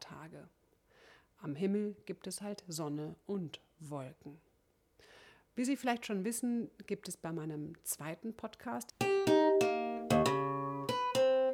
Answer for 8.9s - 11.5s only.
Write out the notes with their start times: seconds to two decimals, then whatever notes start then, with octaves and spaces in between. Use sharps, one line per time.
9.01 G4
9.27 D#4
9.61 A#3
10.10 D#2
10.26 C#3
10.89 B4
11.15 C4